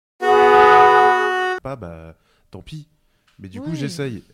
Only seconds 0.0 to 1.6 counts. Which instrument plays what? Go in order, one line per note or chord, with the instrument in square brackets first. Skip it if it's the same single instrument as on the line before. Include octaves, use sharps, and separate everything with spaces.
[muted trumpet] B3 [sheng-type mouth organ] F#4 [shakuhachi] G#4